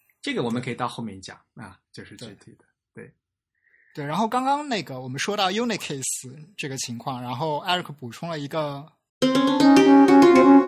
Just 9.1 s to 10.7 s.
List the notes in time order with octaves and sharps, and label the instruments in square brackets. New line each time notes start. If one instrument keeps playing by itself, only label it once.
[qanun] C4
C#4
D4
[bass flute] C#4 [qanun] D#4
[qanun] G4
[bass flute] C#4
[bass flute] C#4 [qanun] F#4
[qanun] F4
[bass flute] C4 [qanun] F#4
[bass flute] C#4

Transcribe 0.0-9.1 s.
这个我们可以到后面讲啊，就是具体的，对，对。对然后刚刚那个我们说到 unicase 这个情况，然后 Eric 补充了一个，